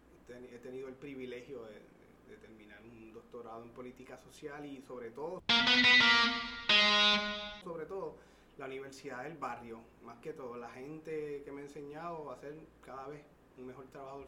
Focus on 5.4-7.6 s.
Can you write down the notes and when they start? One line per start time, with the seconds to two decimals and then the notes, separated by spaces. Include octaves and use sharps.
5.50 A#3
5.67 B3
5.84 B3
6.01 A#3
6.70 G#3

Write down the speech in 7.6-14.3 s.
sobre todo, la Universidad del Barrio, más que todo, la gente que me ha enseñado a ser cada vez un mejor trabajador